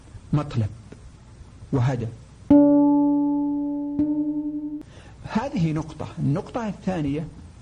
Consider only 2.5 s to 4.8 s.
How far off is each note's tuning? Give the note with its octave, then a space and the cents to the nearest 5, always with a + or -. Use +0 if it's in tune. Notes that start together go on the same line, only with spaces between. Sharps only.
D4 -30
D4 +35